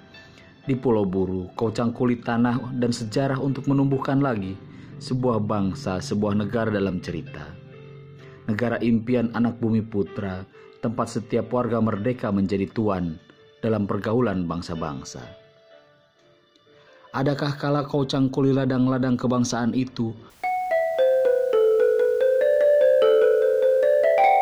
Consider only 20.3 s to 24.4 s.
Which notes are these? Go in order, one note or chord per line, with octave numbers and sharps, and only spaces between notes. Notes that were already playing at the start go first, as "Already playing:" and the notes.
F#5
E5
C5
B4
A4
B4
B4
C5
D5
D5
C5
A4
B4
C5
C5
D5
E5
G5
F#5